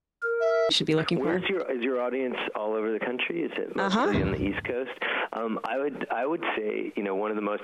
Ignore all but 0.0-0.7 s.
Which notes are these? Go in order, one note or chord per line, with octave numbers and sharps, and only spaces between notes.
A#4
E5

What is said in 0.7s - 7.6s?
should be looking for? Your, is your audience all over the country? Is it mostly uh-huh. on the East Coast? Um, I would I would say you know one of the most